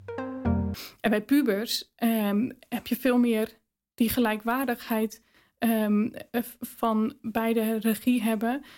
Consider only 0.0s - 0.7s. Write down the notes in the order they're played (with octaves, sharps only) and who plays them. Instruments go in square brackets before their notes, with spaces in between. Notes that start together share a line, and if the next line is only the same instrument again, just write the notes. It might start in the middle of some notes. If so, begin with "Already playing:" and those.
Already playing: [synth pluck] G2
A#4
C4 C5
F2 C3 G3 A#3 A#4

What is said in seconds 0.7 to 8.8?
En bij pubers um, heb je veel meer die gelijkwaardigheid Um, van beide regie hebben.